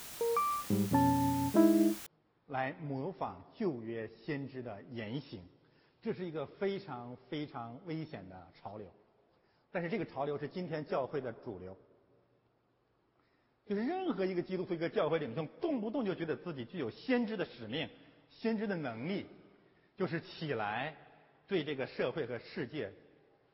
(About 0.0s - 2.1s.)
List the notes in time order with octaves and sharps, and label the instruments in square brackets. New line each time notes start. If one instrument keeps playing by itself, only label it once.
[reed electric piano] A#4
D6
G#2 G3
F2 B2 C#4 A5
G#3 D#4 E4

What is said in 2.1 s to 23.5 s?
来模仿旧约先知的言行，这是一个非常非常危险的潮流。但是这个潮流是今天教会的主流，就是任何一个基督徒一个教会领袖动不动就觉得自己具有先知的使命、先知的能力，就是起来。对这个社会和世界